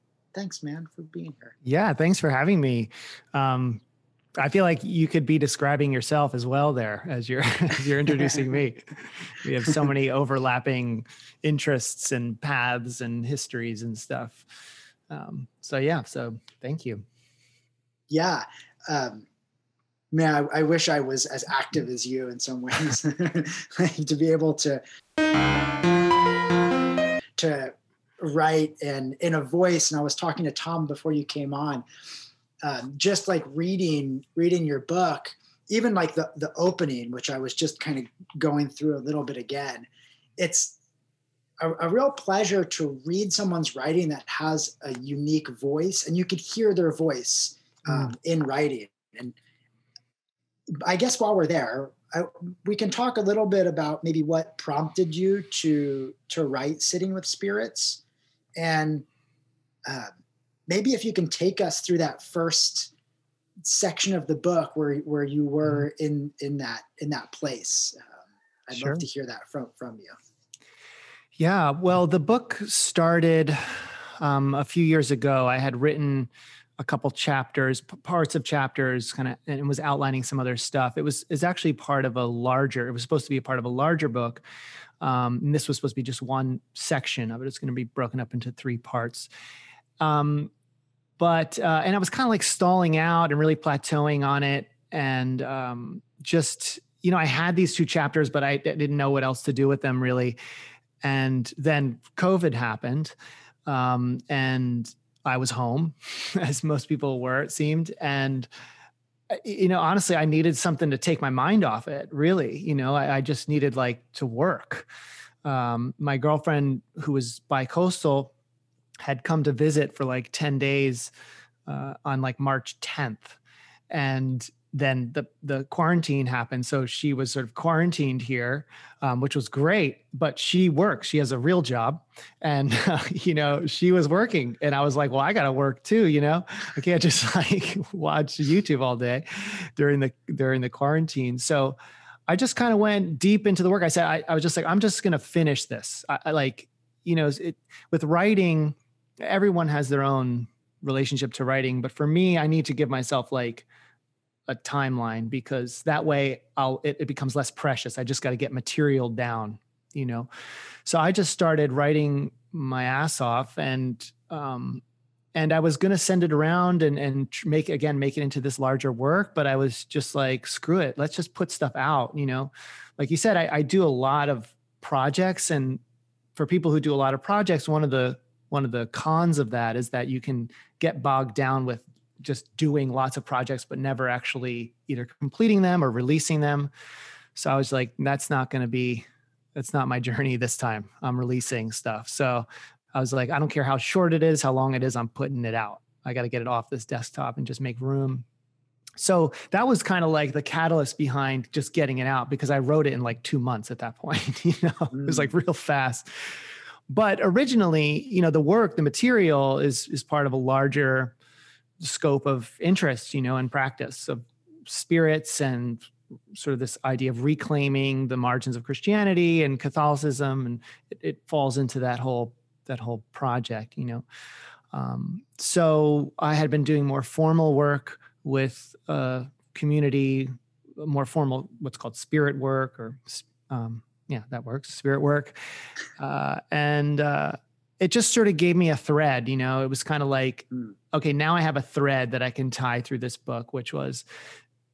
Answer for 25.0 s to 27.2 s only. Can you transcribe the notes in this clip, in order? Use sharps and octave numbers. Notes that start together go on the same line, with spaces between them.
D#4
C#2
D4
F3
B5
A#4
F3
C4
D#5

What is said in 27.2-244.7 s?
to write and in a voice. And I was talking to Tom before you came on, um, just like reading reading your book even like the the opening, which I was just kind of going through a little bit again, it's a, a, real pleasure to read someone's writing that has a unique voice, and you could hear their voice um, mm. in writing. And I guess while we're there, I, we can talk a little bit about maybe what prompted you to to write "Sitting with Spirits," and uh, maybe if you can take us through that first section of the book where where you mm-hmm. were in in that in that place. Um, I'd sure. love to hear that from from you. Yeah, well, the book started um, a few years ago. I had written a couple chapters, parts of chapters, kind of, and was outlining some other stuff. It was is actually part of a larger. It was supposed to be a part of a larger book. Um, and this was supposed to be just one section of it. It's going to be broken up into three parts. Um, but uh, and I was kind of like stalling out and really plateauing on it, and um, just you know I had these two chapters, but I didn't know what else to do with them really. And then COVID happened, um, and I was home, as most people were, it seemed, and uh, you know honestly i needed something to take my mind off it really. You know i, I just needed like to work. Um, my girlfriend who was bi-coastal had come to visit for like 10 days uh, on like March 10th. And then the the quarantine happened, so she was sort of quarantined here, um, which was great. But she works; she has a real job, and uh, you know she was working, and I was like, "Well, I got to work too." You know, I can't just like watch YouTube all day during the during the quarantine. So I just kind of went deep into the work. I said, I, I was just like, I'm just to finish this. I, I like, you know, it, with writing, everyone has their own relationship to writing but for me i need to give myself like a timeline because that way i'll it, it becomes less precious. I just got to get material down you know? So i just started writing my ass off and um and i was going to send it around and and make again make it into this larger work but i was just like screw it. Let's just put stuff out you know? Like you said i, I do a lot of projects and for people who do a lot of projects one of the one of the cons of that is that you can get bogged down with just doing lots of projects but never actually either completing them or releasing them so i was like that's not going to be that's not my journey this time i'm releasing stuff so i was like i don't care how short it is how long it is i'm putting it out I got to get it off this desktop and just make room. So that was kind of like the catalyst behind just getting it out because I wrote it in like two months at that point. You know, mm. it was like mm. real fast. But originally, you know, the work, the material is is part of a larger scope of interest, you know, and practice of spirits and sort of this idea of reclaiming the margins of Christianity and Catholicism, and it, it falls into that whole that whole project, you know. Um, so I had been doing more formal work with community, more formal, what's called spirit work, or um, yeah, that works, spirit work, uh, and uh, it just sort of gave me a thread. You know, it was kind of like, mm. okay, now I have a thread that I can tie through this book, which was